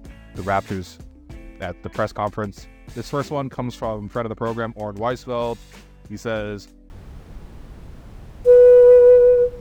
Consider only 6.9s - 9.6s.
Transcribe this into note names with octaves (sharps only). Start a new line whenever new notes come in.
B4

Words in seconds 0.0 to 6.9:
the Raptors at the press conference. This first one comes from friend of the program, Oren Weisfeld. He says,